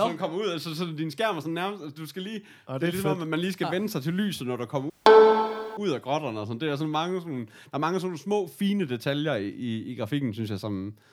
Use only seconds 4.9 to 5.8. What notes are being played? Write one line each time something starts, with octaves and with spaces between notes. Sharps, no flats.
A3